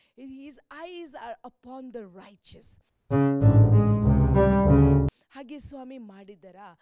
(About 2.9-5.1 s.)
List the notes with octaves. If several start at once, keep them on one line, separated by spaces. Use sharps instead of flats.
C#3
A1 G#2 D3
G#3
C#2 C3
G3
D2 C#3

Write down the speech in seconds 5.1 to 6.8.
ಹಾಗೆ ಸ್ವಾಮಿ ಮಾಡಿದರ